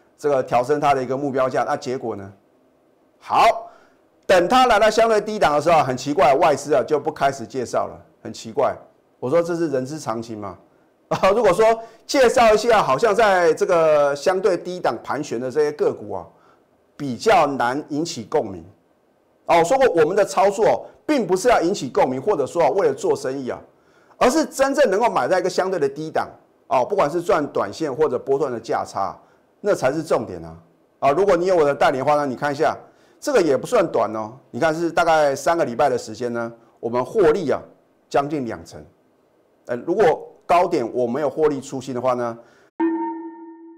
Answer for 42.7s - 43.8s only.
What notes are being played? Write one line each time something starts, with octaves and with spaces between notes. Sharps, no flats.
E4